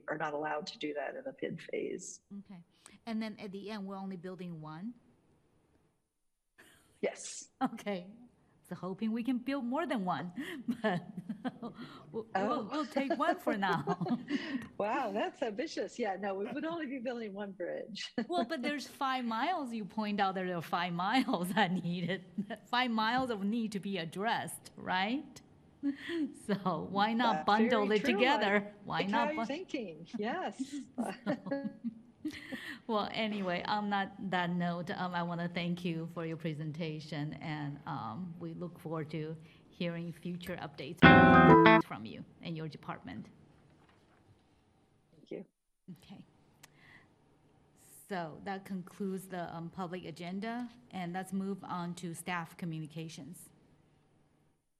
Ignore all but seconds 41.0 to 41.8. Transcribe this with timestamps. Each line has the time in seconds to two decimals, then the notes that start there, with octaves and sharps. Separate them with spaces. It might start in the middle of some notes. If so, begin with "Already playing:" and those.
41.03 A1 E2 G#2 F#3 C4
41.34 D#6 G6
41.47 E3 A4 B5
41.66 A3